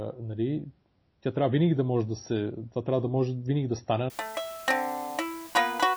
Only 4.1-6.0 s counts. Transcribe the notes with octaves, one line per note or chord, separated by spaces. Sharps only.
A3
E5
D3 C4
E4
A#3 B3 F4 B4
F#4 B4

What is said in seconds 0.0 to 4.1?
нали, тя трябва винаги да може да се. Това трябва да може винаги да стане,